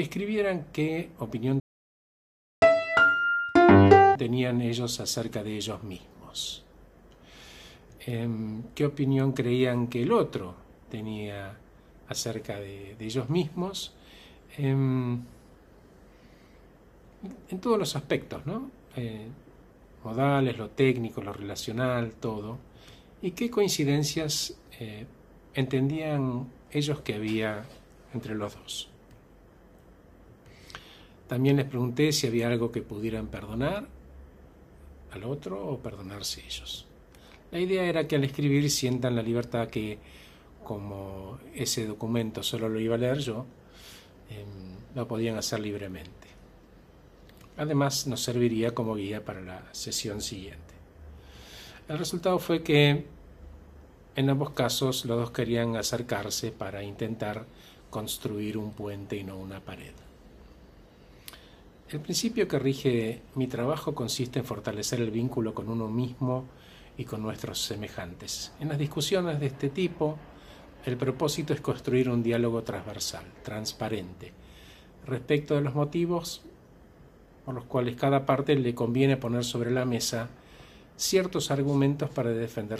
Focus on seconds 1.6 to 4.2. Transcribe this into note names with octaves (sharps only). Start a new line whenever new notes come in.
E5
F6
F4
G2
G4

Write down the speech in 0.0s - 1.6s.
escribieran qué opinión